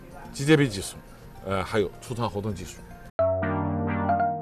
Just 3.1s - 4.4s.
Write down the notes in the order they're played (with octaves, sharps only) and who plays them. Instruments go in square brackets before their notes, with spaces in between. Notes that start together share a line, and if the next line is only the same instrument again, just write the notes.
[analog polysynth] F#2 [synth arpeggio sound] E5
[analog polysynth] D#3 G3 A#3 D4
F#2
D#3 G3 A#3 D4
[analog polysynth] D#3 [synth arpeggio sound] F5
[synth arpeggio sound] F5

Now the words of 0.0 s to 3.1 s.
机械臂技术，呃，还有出舱活动技术，